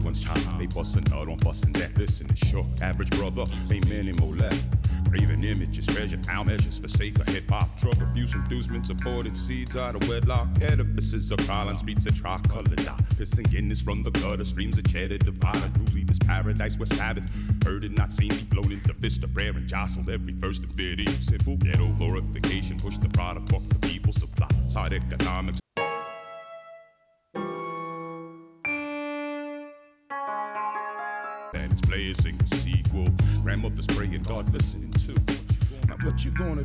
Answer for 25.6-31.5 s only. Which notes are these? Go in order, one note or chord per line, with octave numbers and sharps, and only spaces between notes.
A#4 C#5 E5 G#5
E3 F3 G3 C#6
D4 D7
C#4
G#3
G#3
G#4
F5
E6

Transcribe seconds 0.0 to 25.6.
once time. They bustin' nut on bustin' that. Listen, it's short. Average brother, ain't many more left. Craving images, treasure, foul measures, forsake a hip hop. Drug abuse, inducements, aborted seeds out of wedlock. Edifices of Carlin streets of tricolor dot. Pissing Guinness from the gutter, streams of cheddar, divide unruly. This paradise where Sabbath. Heard it, not seen blown into fist of prayer and jostled every first and video. Simple ghetto glorification, push the product, fuck the people supply. Side economics